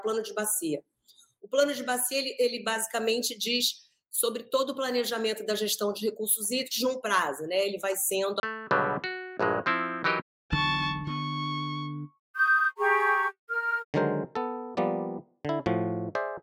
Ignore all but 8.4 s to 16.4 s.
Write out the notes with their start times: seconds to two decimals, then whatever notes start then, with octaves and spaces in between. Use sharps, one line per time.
8.43 A3
8.71 C#2 B2 D3 F#3 G3 B3
9.04 F#4
9.39 A#1 G2 F#3 G#3
9.66 F3 C4 E4
10.04 E3 F#3 D#4 G4 A#4 D#5
10.52 E1 B1 D3 A5 C#6
11.07 D3 B3 C#6
12.36 C#6 D#6 G6
12.78 G4 G#4 A#5 C#6
13.49 A#4 F6
13.94 D3 D#3 F#3 G#3 A#4 C5
14.35 B3 A4
14.77 F3 G3 A#3 B3 D5
15.45 D3 E4
15.66 A2 F3 F#4
16.15 G#4 C5 D5 E5